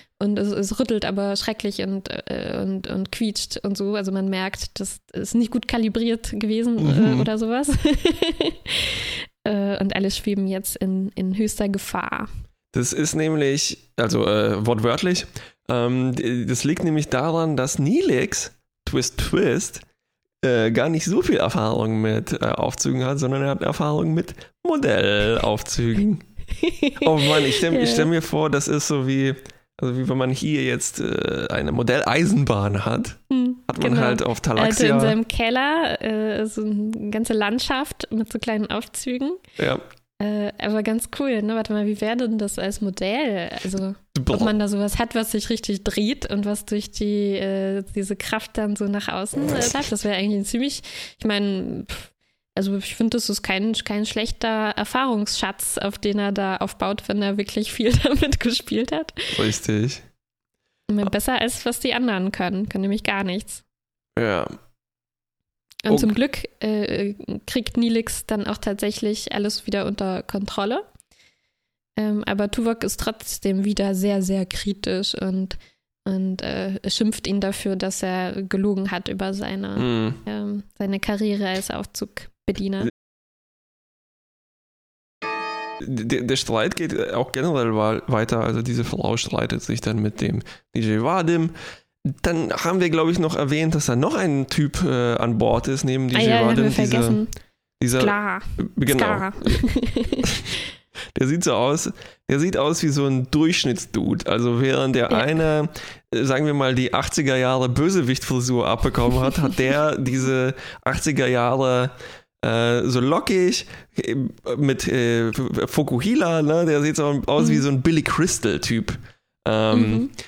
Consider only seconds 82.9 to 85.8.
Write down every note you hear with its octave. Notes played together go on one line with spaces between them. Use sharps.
E4 A4 D5 D#5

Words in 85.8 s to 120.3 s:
Der, der Streit geht auch generell weiter. Also diese Frau streitet sich dann mit dem DJ Vadim. Dann haben wir, glaube ich, noch erwähnt, dass da noch ein Typ äh, an Bord ist, neben DJ Ah ja, haben Vadim. wir vergessen. dieser, Klar, genau. Scar. Der sieht so aus, der sieht aus wie so ein Durchschnittsdude. Also während der Ja. eine, äh, sagen wir mal, die 80er Jahre Bösewichtfrisur abbekommen hat, hat der diese 80er Jahre äh, so lockig, mit äh, Fukuhila, ne? der sieht so aus mhm. wie so ein Billy Crystal-Typ. Ähm, mhm.